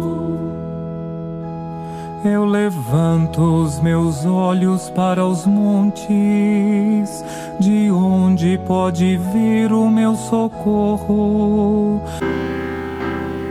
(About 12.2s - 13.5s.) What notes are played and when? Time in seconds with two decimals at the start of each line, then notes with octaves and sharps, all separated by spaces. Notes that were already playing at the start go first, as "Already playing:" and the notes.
Already playing: E2 C3 G3 C4
13.00 E2 C3 G3 C4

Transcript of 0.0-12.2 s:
Eu levanto os meus olhos para os montes, de onde pode vir o meu socorro?